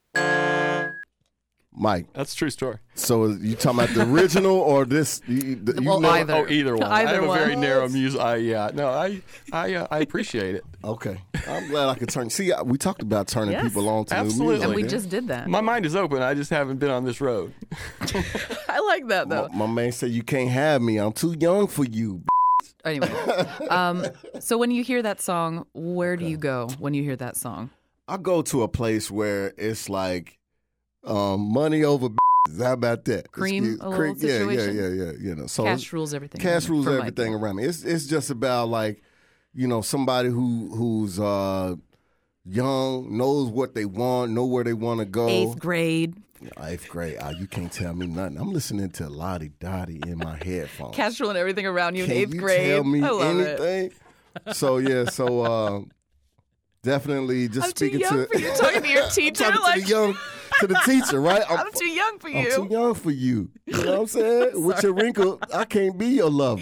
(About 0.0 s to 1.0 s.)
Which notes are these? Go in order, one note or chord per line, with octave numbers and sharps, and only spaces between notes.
D3 F3 G#6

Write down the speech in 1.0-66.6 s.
Mike, That's a true story. so you talking about the original or this? You, the- you Well, either. Oh, either one. I Either have a very narrow music. I yeah. No, I I uh, I appreciate it. Okay, I'm glad I could turn. See, we talked about turning Yes, people on to absolutely. new music. And we man. just did that. My mind is open. I just haven't been on this road. I like that though. My, my man said you can't have me. I'm too young for you. Anyway, um, so when you hear that song, where do you go when you hear that song? I go to a place where it's like um, money over. How about that? Cream, Excuse- a little yeah, situation? Yeah, yeah, yeah, You know, so Cash rules everything. Cash rules everything around me. It's it's just about like, you know, somebody who who's uh, young, knows what they want, know where they want to go. Eighth grade. Eighth grade. Ah, you can't tell me nothing. I'm listening to Lodi Dodi in my headphones. Cash ruling everything around you in Can eighth you grade. tell me love it. anything? So yeah, so uh, definitely just I'm speaking to you. Talking to your teacher, talking like to the young to the teacher, right? I'm too young for you. I'm too young for you. You know what I'm saying? With your wrinkle, I can't be your lover.